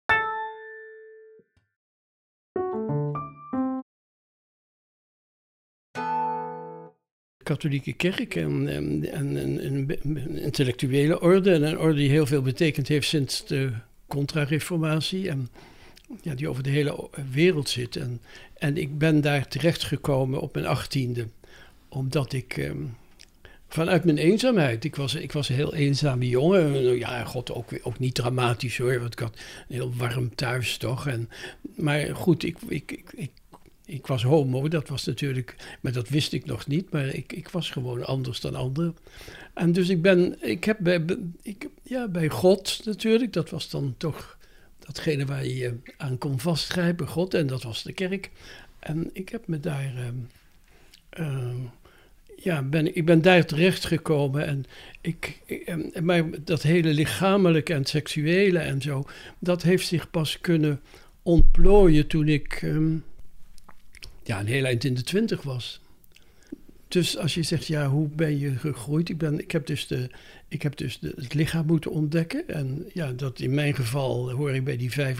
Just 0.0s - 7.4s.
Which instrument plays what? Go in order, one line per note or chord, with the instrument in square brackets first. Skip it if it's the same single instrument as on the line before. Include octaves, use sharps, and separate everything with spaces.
[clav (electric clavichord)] A4 [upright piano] A6
[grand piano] F#4
A3
D3
D6
C4
[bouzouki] E3 B3 A4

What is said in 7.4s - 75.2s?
katholieke kerk. En, en, en een, een, intellectuele orde. En een orde die heel veel betekend heeft sinds de contra-reformatie. En ja, die over de hele wereld zit. En, en ik ben daar terechtgekomen op mijn achttiende, omdat ik ehm, vanuit mijn eenzaamheid, ik was, ik was een heel eenzame jongen. Ja, god, ook, ook niet dramatisch hoor, want ik had een heel warm thuis toch. En, maar goed, ik, ik, ik, ik, ik was homo, dat was natuurlijk, maar dat wist ik nog niet, maar ik, ik was gewoon anders dan anderen. En dus ik ben, ik heb bij, ik, ja, bij God natuurlijk, dat was dan toch datgene waar je aan kon vastgrijpen, God, en dat was de kerk. En ik heb me daar, uh, ja, ben, ik ben daar terecht gekomen en ik, ik maar dat hele lichamelijke en seksuele en zo, dat heeft zich pas kunnen ontplooien toen ik ehm, ja, een heel eind in de twintig was. Dus als je zegt, ja, hoe ben je gegroeid? Ik, ben, ik heb dus, de, ik heb dus het lichaam moeten ontdekken. En ja, dat in mijn geval hoor ik bij die 5